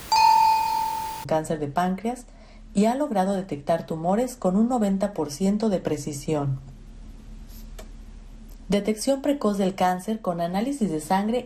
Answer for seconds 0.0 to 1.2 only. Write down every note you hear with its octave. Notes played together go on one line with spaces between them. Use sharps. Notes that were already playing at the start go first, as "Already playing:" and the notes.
A5 A#5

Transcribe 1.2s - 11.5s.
cáncer de páncreas y ha logrado detectar tumores con un 90% de precisión. Detección precoz del cáncer con análisis de sangre